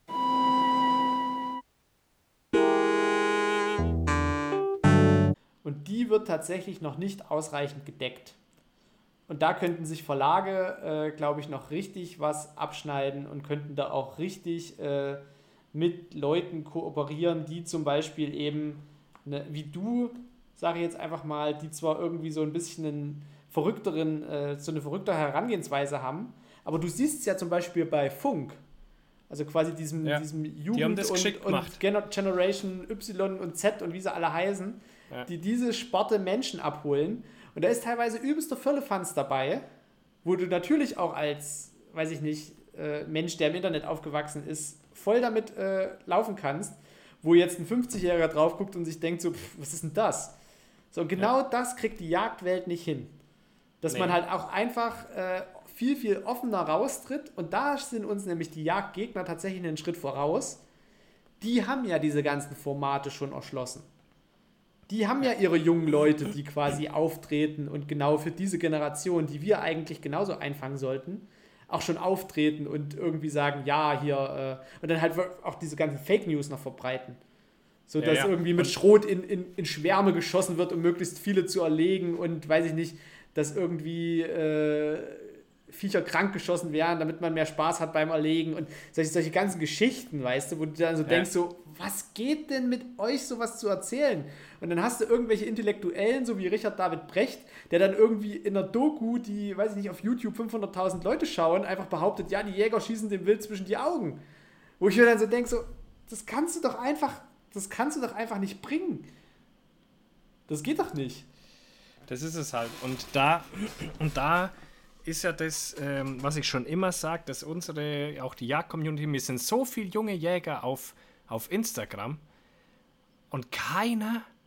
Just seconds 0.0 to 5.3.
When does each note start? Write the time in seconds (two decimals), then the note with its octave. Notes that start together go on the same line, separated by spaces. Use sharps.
0.12 C4 B5
2.54 G#3 E4 G4 A#4
3.79 E2
4.07 D3
4.52 G4
4.84 G2 D3 F#3 A3